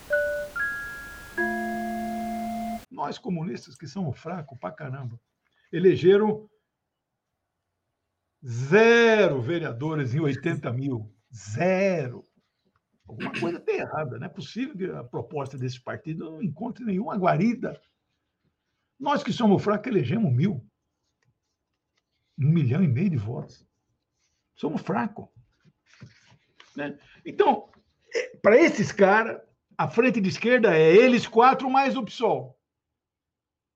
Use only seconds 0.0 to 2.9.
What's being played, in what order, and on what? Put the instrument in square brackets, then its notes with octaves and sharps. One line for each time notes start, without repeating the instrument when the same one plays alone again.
[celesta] D5 F#6
F6 G#6
[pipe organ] A3 F5 [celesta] F4 G#6